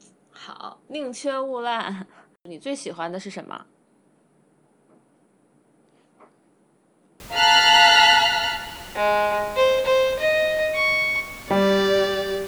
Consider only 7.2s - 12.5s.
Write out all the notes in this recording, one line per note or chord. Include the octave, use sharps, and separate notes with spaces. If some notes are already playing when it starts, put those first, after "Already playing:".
F5 A5 A#5 F6 F#6 B6
G#3
C5
C5
D#5
C#6
G3 G4 D5